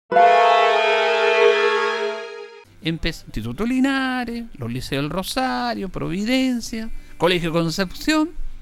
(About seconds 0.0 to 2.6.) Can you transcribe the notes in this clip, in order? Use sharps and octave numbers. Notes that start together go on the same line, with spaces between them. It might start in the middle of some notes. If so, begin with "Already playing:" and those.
A3 G#4 A#4 B4 F5 G#5